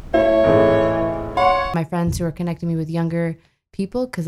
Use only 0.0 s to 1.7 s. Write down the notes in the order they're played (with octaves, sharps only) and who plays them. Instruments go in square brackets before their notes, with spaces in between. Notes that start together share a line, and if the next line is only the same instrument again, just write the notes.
[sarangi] A3 [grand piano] E4 [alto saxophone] C#5
[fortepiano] G#1 A2 G#4 [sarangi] E3
[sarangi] C#5 [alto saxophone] F#5 [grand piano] C6